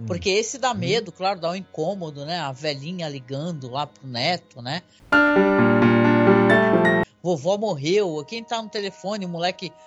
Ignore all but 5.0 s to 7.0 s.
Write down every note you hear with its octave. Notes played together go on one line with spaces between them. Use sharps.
D4 F6
G3
A#2
A#2
D4
G3
A3 A6
F3
A#6